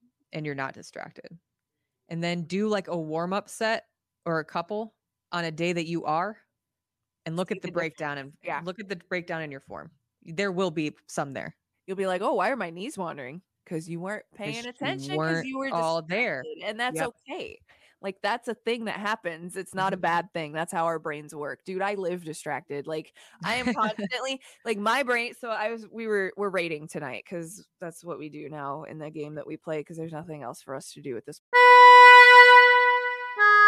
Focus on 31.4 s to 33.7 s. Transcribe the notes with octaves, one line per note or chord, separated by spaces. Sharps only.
B4
G#4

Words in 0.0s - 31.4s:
and you're not distracted and then do like a warm up set or a couple on a day that you are and look at the the breakdown and. Yeah. look at the breakdown in your form there will be some there you'll be like, "Oh, why are my knees wandering?" Because you weren't paying attention because you were all there and that's Yep. okay. Like that's a thing that happens. It's not a Mhm. bad thing. That's how our brains work, dude. I live distracted. Like I am constantly like my brain. So I was we were we're rating tonight because that's what we do now in the game that we play because there's nothing else for us to do at this